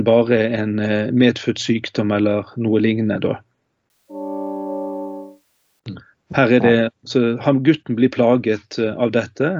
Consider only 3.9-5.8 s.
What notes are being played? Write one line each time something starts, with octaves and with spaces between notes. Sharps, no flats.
G3 D4 C#5